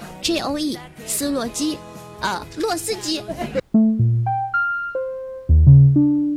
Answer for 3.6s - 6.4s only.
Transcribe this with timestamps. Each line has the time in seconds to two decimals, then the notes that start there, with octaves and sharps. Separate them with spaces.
3.74 A3
3.99 A#2
4.26 G5
4.54 F6
4.95 C5
5.49 D#2
5.67 C#3
5.96 D4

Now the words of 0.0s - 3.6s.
，J O E，斯洛基。呃，洛斯基，